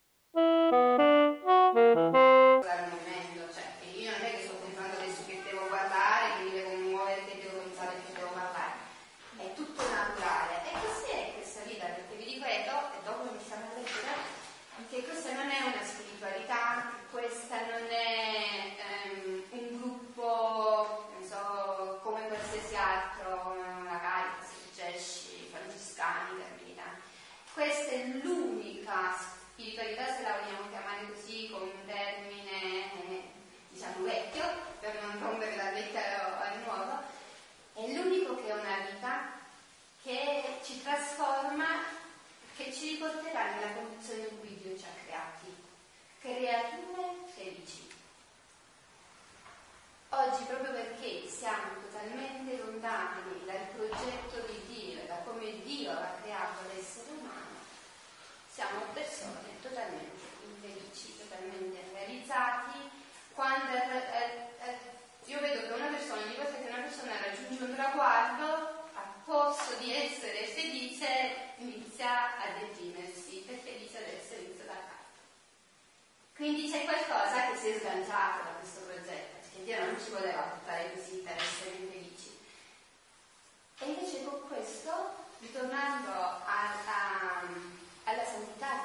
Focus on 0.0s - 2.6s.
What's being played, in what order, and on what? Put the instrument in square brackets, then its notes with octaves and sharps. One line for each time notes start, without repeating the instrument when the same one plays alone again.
[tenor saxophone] E4
B3
D4
F#4
A#3
E3
C4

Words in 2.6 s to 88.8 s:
dal movimento, cioè io non è che sto pensando adesso che devo guardare, che mi devo muovere, che devo pensare, che devo parlare, è tutto naturale. E così è questa vita, perché vi ripeto, e dopo iniziamo a leggere, che questa non è una spiritualità, questa non è la vogliamo chiamare così con un termine eh, diciamo vecchio, per non rompere la vecchia al nuovo, è l'unico che è una vita che ci trasforma, che ci riporterà nella condizione in cui Dio ci ha creati, creature felici. Oggi, proprio perché siamo totalmente lontani dal progetto di Dio, da come Dio ha creato l'essere umano, siamo persone totalmente infelici, totalmente realizzati. Quando eh, eh, io vedo che una persona, ogni volta che una persona raggiunge un traguardo, a posto di essere felice, inizia a deprimersi, inizia ad essere inizia da capo. Quindi c'è qualcosa che si è sganciato da questo progetto, perché Dio non ci voleva portare così per essere infelici. E invece con questo, ritornando a, a, alla santità,